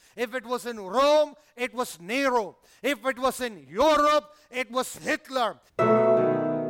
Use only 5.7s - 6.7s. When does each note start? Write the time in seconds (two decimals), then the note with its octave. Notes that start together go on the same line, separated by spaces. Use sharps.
5.79 B2 F#3 A3 E5
6.17 D#3 F#3 B3